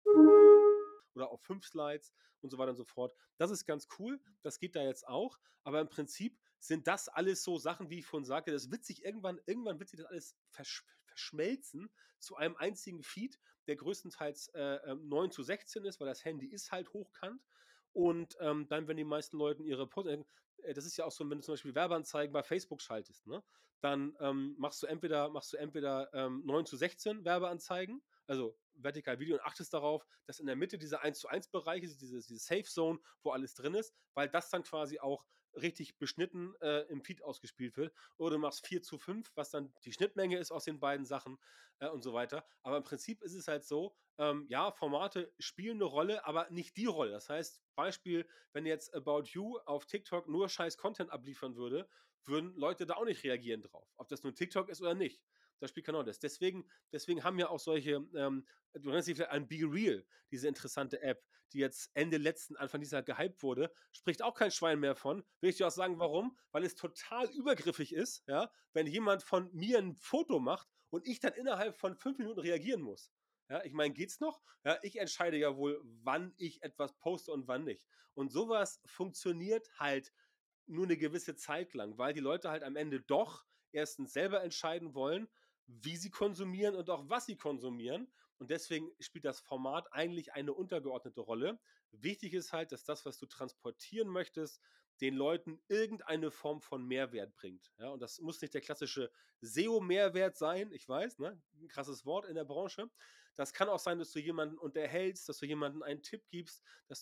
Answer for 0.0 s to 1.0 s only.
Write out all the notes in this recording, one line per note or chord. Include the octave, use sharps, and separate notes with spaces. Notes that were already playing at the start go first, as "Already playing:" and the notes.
G#4
D#4
G#4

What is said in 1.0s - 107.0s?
Oder auf 5 Slides und so weiter und so fort. Das ist ganz cool, das geht da jetzt auch, aber im Prinzip sind das alles so Sachen, wie ich vorhin sagte, das wird sich irgendwann, irgendwann wird sich das alles versch verschmelzen zu einem einzigen Feed, der größtenteils äh, 9 ähm, zu 16 ist, weil das Handy ist halt hochkant. Und ähm, dann, wenn die meisten Leute ihre Post, äh, äh, das ist ja auch so, wenn du zum Beispiel Werbeanzeigen bei Facebook schaltest, ne? dann ähm, machst du entweder, machst du entweder ähm, 9 zu 16 Werbeanzeigen, also vertikal Video und achtest darauf, dass in der Mitte dieser 1 zu 1 Bereich ist, diese, diese Safe Zone, wo alles drin ist, weil das dann quasi auch richtig beschnitten äh, im Feed ausgespielt wird. Oder du machst 4 zu 5, was dann die Schnittmenge ist aus den beiden Sachen äh, und so weiter. Aber im Prinzip ist es halt so, ähm, ja, Formate spielen eine Rolle, aber nicht die Rolle. Das heißt, Beispiel, wenn jetzt About You auf TikTok nur scheiß Content abliefern würde, würden Leute da auch nicht reagieren drauf. Ob das nun TikTok ist oder nicht. Das spielt keine Rolle. Deswegen, deswegen haben ja auch solche, ähm, du nennst sie vielleicht an Be Real, diese interessante App, die jetzt Ende letzten, Anfang dieser gehypt wurde, spricht auch kein Schwein mehr von. Will ich dir auch sagen, warum? Weil es total übergriffig ist, ja, wenn jemand von mir ein Foto macht und ich dann innerhalb von fünf Minuten reagieren muss. Ja, ich meine, geht's noch? Ja, ich entscheide ja wohl, wann ich etwas poste und wann nicht. Und sowas funktioniert halt nur eine gewisse Zeit lang, weil die Leute halt am Ende doch erstens selber entscheiden wollen, wie sie konsumieren und auch was sie konsumieren. Und deswegen spielt das Format eigentlich eine untergeordnete Rolle. Wichtig ist halt, dass das, was du transportieren möchtest, den Leuten irgendeine Form von Mehrwert bringt. Ja, und das muss nicht der klassische SEO-Mehrwert sein, ich weiß, ne? ein krasses Wort in der Branche. Das kann auch sein, dass du jemanden unterhältst, dass du jemanden einen Tipp gibst, dass